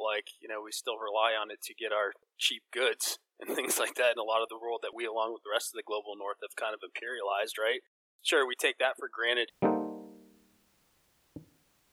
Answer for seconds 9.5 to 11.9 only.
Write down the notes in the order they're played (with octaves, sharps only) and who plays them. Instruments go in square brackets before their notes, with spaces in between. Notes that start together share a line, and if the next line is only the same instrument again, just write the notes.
[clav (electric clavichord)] G3 A#3 D#4 A4 C5 F#5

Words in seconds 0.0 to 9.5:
like, you know, we still rely on it to get our cheap goods and things like that in a lot of the world that we, along with the rest of the global north, have kind of imperialized, right? Sure, we take that for granted